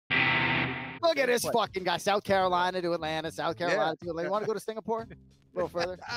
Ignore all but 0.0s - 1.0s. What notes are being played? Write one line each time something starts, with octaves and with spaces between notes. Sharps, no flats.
E2 C3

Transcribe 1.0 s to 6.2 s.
Look at this place. fucking guy. South Carolina to Atlanta, South Carolina Yeah. to Atlanta. You want to go to Singapore? A little further?